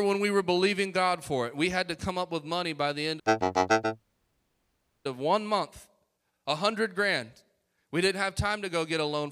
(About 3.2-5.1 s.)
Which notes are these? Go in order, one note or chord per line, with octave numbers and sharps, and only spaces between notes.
A2
F#2
F#2
A2
A2